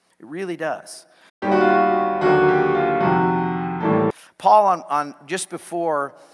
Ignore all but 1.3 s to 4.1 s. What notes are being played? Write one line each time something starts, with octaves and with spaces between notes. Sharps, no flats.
D#2 D#3 G3 G4
F#4
F4
F#4
D#2 D3 F#3 A#3 F#4
G4
F4
F2 C3 D#3 F#4
A2 E3 G3 A#3 A4